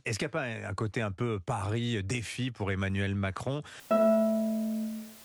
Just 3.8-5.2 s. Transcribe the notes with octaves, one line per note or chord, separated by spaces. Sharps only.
A3 E5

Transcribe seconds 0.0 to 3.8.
Est-ce qu'il n'y a pas un côté un peu pari, défi pour Emmanuel Macron?